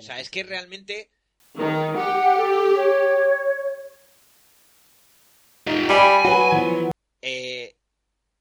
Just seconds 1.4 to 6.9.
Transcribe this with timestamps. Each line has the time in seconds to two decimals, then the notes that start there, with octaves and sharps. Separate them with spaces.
1.56 D#3
1.95 G4 F#5
2.37 A4
2.75 C#5
5.67 D#4 F4 G4
5.90 G3 G#5 B5
6.25 F#3 F#4 B4
6.52 E3 F3 B3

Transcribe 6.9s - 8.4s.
eh,